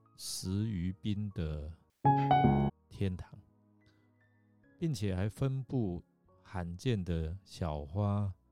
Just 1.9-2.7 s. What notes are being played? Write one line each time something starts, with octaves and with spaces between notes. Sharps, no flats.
C#3 G#5
F#5
C#2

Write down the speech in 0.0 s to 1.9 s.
石鱼滨的